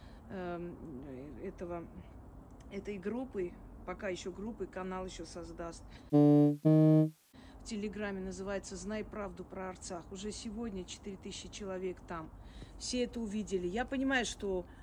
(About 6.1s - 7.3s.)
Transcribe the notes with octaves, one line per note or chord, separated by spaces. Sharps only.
D3
D#3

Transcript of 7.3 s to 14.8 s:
В Телеграме называется «Знай правду про Арцах». Уже сегодня 4000 человек там. Все это увидели. Я понимаю, что,